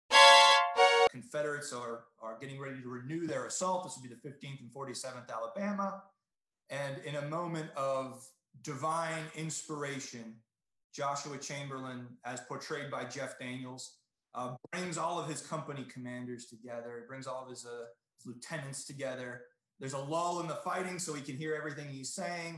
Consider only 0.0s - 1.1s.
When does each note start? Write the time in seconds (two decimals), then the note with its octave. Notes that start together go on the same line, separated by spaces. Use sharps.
0.12 C#5 F5 A5 C6 G#6 B6
0.77 A#4 C#5 F#5